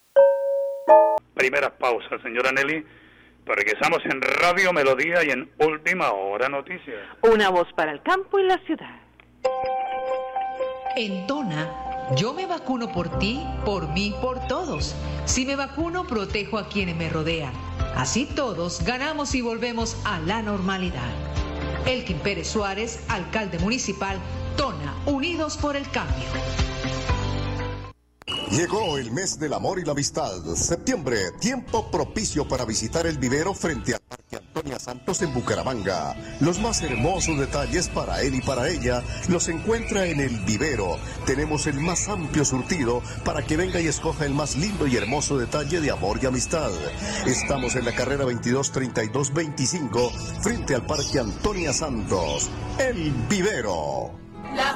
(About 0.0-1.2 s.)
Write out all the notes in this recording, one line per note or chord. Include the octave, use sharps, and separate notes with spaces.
C#5 A#5
E4 A4 D#5 A5